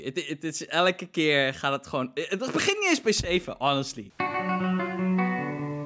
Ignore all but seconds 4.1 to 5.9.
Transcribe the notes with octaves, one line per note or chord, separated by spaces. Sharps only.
D4 F#4
F#4
F#3
F#4
F#3 F#4
F#3 F4
F#3
B3 F#4
D3
D3